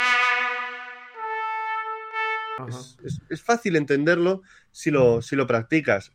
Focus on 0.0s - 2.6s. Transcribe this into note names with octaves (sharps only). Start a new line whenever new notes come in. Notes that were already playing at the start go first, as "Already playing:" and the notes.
Already playing: B3
A4
A4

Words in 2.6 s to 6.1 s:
Es, fácil entenderlo si lo, si lo practicas.